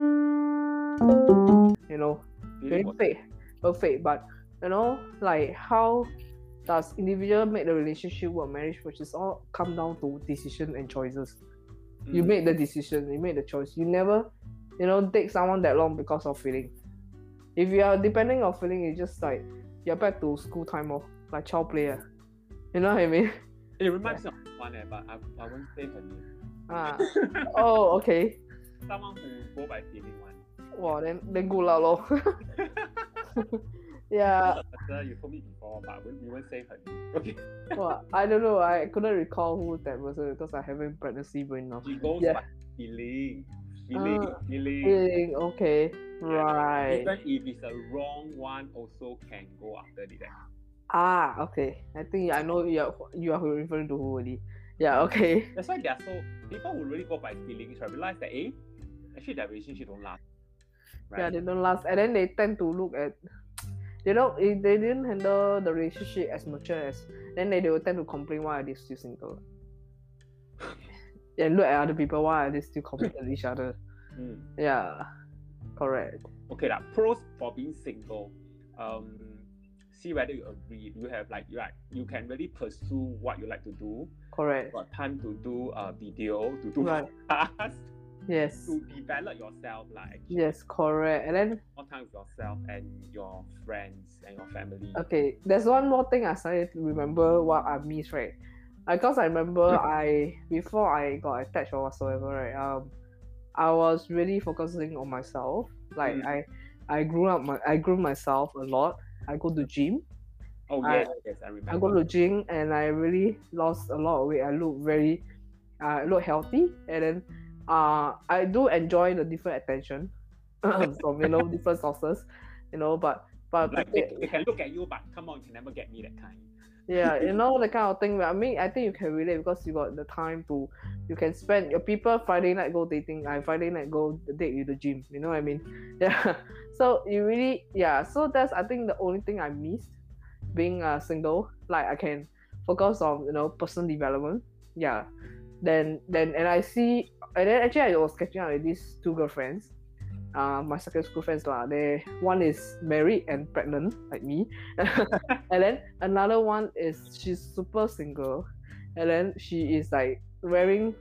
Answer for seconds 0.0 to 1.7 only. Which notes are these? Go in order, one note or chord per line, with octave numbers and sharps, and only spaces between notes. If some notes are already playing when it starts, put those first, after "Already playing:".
Already playing: D4
A#3
C4
G3
G#3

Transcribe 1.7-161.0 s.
You know, Feeling fake, but fake. But you know, like how does individual make the relationship or marriage, which is all come down to decision and choices. You Mm. make the decision, you make the choice. You never, you know, take someone that long because of feeling. If you are depending on feeling, it's just like you're back to school time or like child player. You know what I mean? It reminds me of one, eh, but I, I won't say her name. Ah. oh, okay. Someone who go by feeling one. Wow, then then good lah lor. yeah. You told me before, but we, we won't say her name. Okay. Well, I don't know. I couldn't recall who that was uh, because I haven't pregnancy brain now. She goes Yeah. by feeling. Feeling. Ah, feeling. Feeling okay, right? Even if it's a wrong one, also can go after the that. Ah, okay. I think I know you are you are referring to who already. Yeah, okay. That's why they are so people who really go by feelings, right? Realize that eh, actually that relationship don't last. Right? Yeah, they don't last, and then they tend to look at. They don't. If they didn't handle the relationship as mature as, then they, they will tend to complain why are they still single. and look at other people why are they still competing with each other. Mm. Yeah, correct. Okay, that pros for being single. Um, see whether you agree. You have like you like you can really pursue what you like to do. Correct. Got time to do a video, to do Right. podcast, Yes. to develop yourself, like Yes, correct. And then more time with yourself and your friends and your family. Okay, there's one more thing I started to remember what I missed, right? Because I remember I before I got attached or whatsoever, right? Um, I was really focusing on myself. Like Mm. I, I grew up my I grew myself a lot. I go to gym. Oh I- yes, yes, I remember. I go to gym and I really lost a lot of weight. I look very, uh, I look healthy, and then, uh, I do enjoy the different attention from you know different sources, you know. But but like they, they can look at you, but come on, you can never get me that kind. yeah you know the kind of thing i mean i think you can relate because you got the time to you can spend your people friday night go dating i friday night go date with the gym you know what i mean yeah so you really yeah so that's i think the only thing i missed being uh, single like i can focus on you know personal development yeah then then and i see and then actually i was catching up with these two girlfriends uh, my secondary school friends lah. They one is married and pregnant like me, and then another one is she's super single, and then she is like wearing.